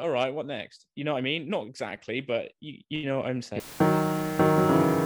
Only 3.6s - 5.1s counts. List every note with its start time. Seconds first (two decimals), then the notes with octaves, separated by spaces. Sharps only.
3.80 D#3 F#3
4.39 D#3 F#3
4.58 F#3
4.69 C#3 E3